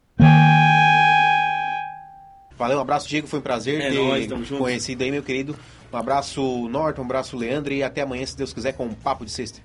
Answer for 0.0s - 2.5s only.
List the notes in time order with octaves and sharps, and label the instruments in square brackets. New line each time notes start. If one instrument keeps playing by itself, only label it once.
[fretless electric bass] D#3 A#3 [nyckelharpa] G5 G#5